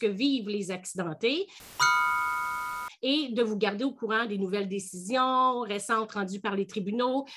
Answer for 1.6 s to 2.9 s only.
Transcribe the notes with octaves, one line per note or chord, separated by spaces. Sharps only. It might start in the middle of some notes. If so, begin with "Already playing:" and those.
B5 D#6 F6 F#6 C#7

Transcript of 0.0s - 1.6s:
que vivent les accidentés